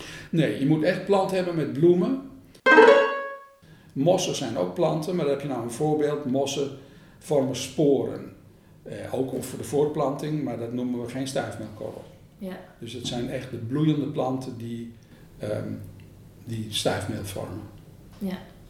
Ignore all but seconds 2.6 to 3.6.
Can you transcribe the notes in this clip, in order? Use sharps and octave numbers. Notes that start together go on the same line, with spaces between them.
C5
D#4
A4
B4
C#5